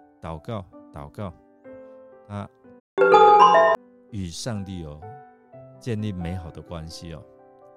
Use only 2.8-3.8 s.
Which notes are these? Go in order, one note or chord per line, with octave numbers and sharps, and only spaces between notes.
G4 B4
A4 A#4 G#5 D#6
G#4
B5 C6
E5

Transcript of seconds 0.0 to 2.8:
祷告、祷告，他